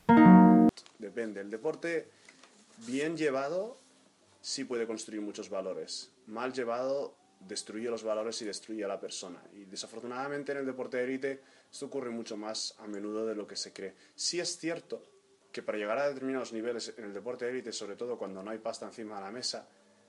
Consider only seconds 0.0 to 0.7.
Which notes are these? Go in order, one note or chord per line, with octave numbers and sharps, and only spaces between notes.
A#3
D#4
F#3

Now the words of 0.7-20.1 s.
Depende. El deporte, bien llevado, sí puede construir muchos valores. Mal llevado, destruye los valores y destruye a la persona. Y desafortunadamente en el deporte de élite esto ocurre mucho más a menudo de lo que se cree. Sí es cierto que para llegar a determinados niveles en el deporte de élite, sobre todo cuando no hay pasta encima de la mesa,